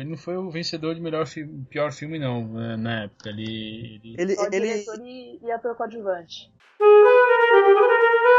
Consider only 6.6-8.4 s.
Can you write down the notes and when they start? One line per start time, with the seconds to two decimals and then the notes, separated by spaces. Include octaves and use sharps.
6.80 G#4
7.04 B4
7.28 A#4
7.40 A#4
7.52 G4
7.64 G4
7.75 G#4
7.81 B4
7.88 A#4
8.00 A#4
8.12 A#4
8.24 B4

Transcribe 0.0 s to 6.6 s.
Ele não foi o vencedor de melhor filme, pior filme, não, né, na época. Ele. Ele. ele, ele e ator coadjuvante.